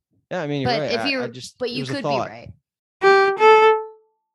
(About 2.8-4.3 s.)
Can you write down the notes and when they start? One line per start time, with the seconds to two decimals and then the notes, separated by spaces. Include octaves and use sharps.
3.03 G4
3.39 A4